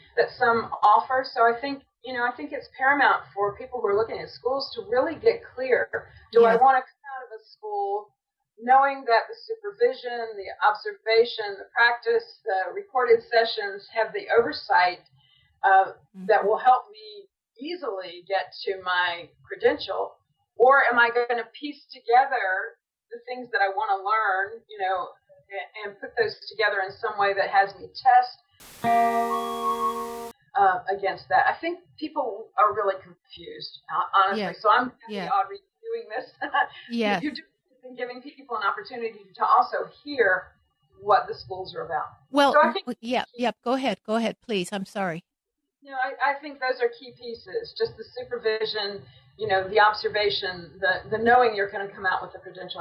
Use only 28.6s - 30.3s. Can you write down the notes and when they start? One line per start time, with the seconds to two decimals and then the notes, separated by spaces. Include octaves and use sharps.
28.84 A#3 G4 F5
29.29 C#6